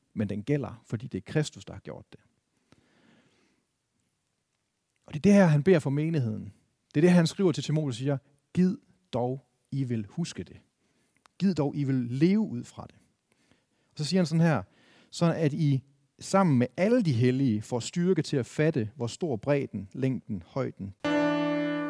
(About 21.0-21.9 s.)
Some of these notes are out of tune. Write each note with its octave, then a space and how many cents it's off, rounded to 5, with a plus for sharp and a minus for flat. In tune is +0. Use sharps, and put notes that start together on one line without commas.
E3 +0 D4 +0